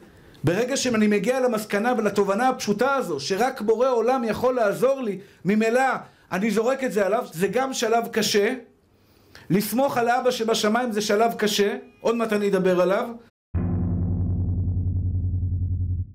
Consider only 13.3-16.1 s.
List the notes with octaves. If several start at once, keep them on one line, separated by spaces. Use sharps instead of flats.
F1 G2 F3 B3